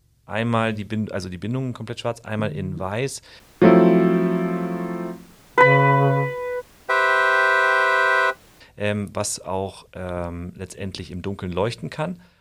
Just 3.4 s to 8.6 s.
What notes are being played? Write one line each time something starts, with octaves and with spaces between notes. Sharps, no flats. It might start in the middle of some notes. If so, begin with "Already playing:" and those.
F3 F#3 A3 C4 E4
C#3 B4 B5
G4 B4 C5 E5 G5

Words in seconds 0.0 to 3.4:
einmal die Bind also die Bindungen komplett schwarz, einmal in weiß,